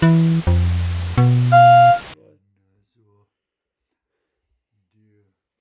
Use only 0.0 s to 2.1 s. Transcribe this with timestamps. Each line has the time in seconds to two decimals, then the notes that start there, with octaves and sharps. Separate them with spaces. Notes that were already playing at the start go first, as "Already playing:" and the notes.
0.02 E3
0.47 F2
1.18 B2
1.52 F5